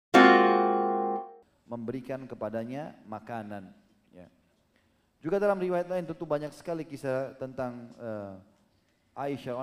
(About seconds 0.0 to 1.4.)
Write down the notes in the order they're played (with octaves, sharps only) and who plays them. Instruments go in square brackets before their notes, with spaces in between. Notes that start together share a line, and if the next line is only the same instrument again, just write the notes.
[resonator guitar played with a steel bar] G#3 A#3 C4 F4 F#4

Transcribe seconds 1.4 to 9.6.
memberikan kepadanya makanan. Ya. Juga dalam riwayat lain tentu banyak sekali kisah tentang uh, Aisyah